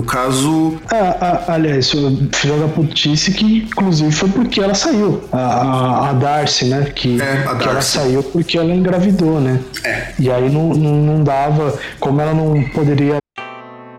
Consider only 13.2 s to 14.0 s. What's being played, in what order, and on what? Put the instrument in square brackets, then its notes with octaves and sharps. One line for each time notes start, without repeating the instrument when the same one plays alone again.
[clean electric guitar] B2 A3 C4 G4